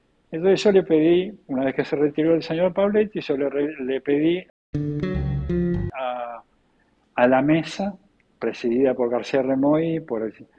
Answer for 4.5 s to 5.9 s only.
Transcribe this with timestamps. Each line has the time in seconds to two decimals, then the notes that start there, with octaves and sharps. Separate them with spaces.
4.75 D3
5.03 F#3
5.15 C#2
5.49 F3
5.74 G1